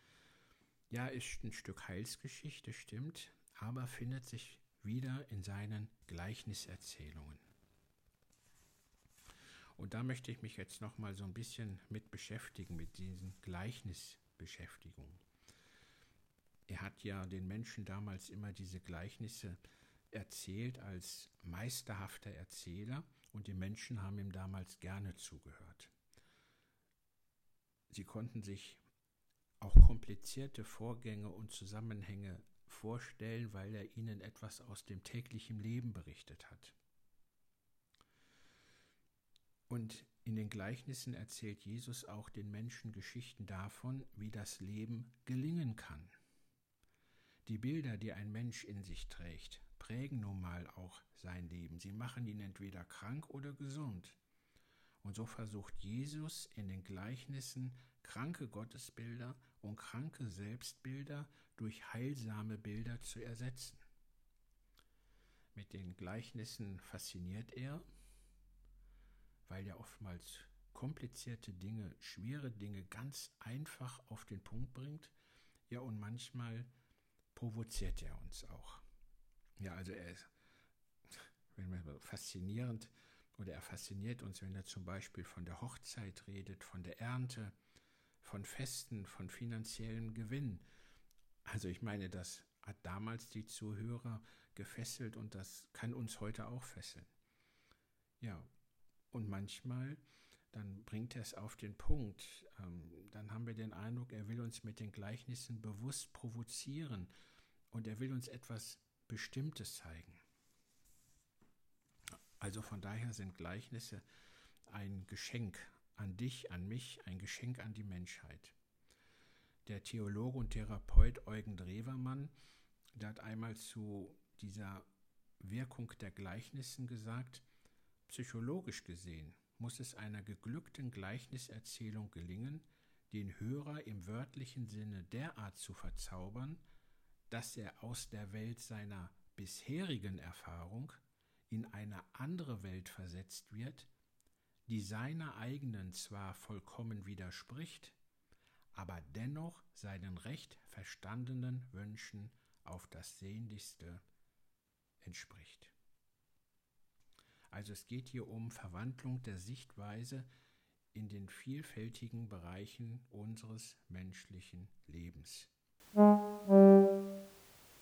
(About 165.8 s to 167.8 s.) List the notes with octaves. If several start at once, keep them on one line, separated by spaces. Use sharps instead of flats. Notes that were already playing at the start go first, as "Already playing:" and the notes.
G#3
G3